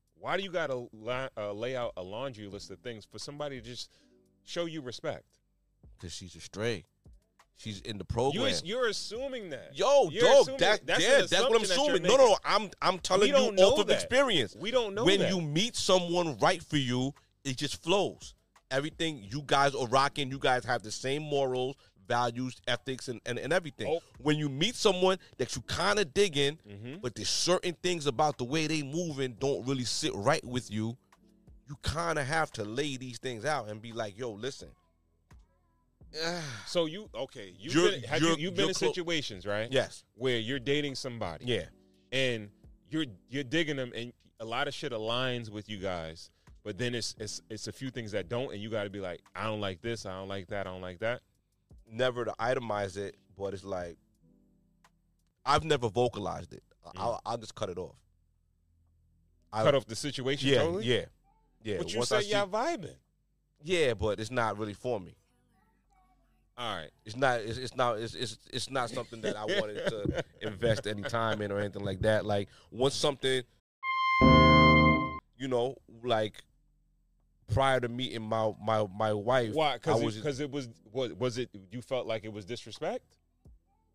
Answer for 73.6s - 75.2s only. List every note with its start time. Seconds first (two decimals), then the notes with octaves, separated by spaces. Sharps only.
73.85 C6
74.21 D#2 C3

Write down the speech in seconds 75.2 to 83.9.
you know, like prior to meeting my my my wife, Why? Because because it was was was it you felt like it was disrespect?